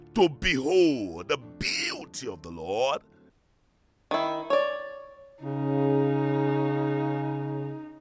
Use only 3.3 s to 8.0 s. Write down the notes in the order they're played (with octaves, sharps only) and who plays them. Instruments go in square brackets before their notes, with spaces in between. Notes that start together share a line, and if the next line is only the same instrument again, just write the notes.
[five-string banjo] D#3 E4
C#5 D5
[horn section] C#3 [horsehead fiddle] D#4